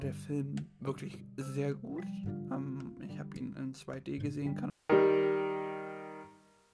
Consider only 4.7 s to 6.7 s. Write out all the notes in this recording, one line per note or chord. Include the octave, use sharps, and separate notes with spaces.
D#3 G3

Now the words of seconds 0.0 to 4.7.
der Film wirklich sehr gut. Ähm, ich habe ihn in 2D gesehen, kann